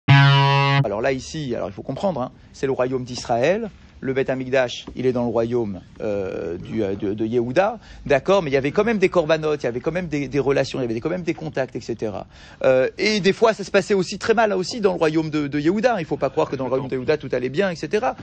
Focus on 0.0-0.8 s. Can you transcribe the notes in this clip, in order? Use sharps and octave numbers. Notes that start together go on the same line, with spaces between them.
C#3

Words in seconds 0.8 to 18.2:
Alors là, ici, alors il faut comprendre, hein, c'est le royaume d'Israël. Le Beth Amikdash, il est dans le royaume euh, du, euh, de, de Yehuda, d'accord, mais il y avait quand même des corbanotes, il y avait quand même des, des relations, il y avait quand même des contacts, etc. Euh, et des fois, ça se passait aussi très mal là aussi dans le royaume de, de Yehuda. Il faut pas croire que dans le royaume de Yehuda tout allait bien, etc.